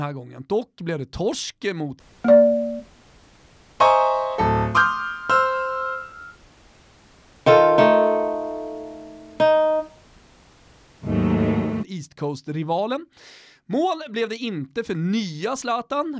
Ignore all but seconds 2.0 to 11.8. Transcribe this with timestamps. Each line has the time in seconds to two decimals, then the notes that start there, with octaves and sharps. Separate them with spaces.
2.24 A#3 D5
3.80 C5 D#5 E5 G#5 A#5 C#6
4.38 D1 A4
4.75 C6 D6 D#6 F6 G6
5.29 C5 C6 E6 F6
7.46 D#3 F4 A4
7.78 A3 D#4
9.40 D#4
11.04 D#2 G#2 F#3 A3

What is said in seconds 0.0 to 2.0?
här gången. Dock blev det torsk mot